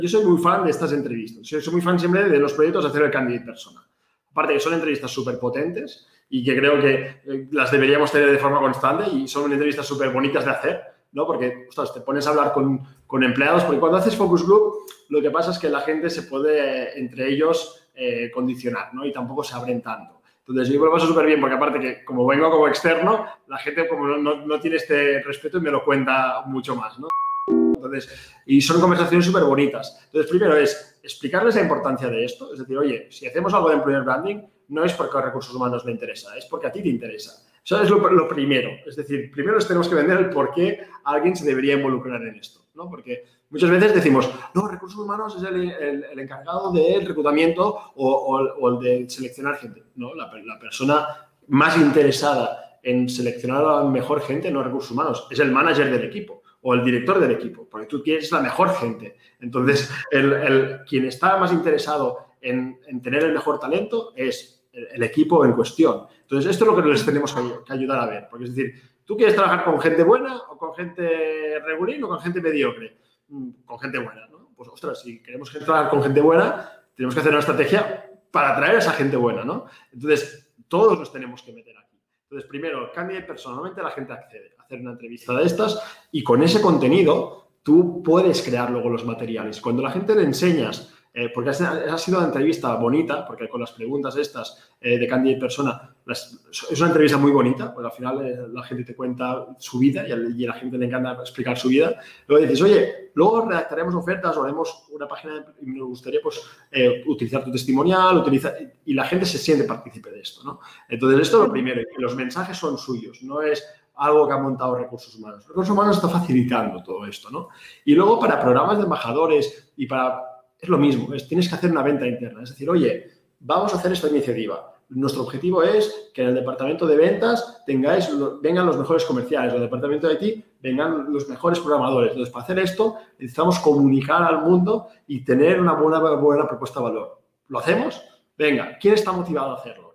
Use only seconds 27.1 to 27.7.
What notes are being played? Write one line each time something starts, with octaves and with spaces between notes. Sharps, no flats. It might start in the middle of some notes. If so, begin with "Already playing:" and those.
Already playing: C#6
B3 E4 G4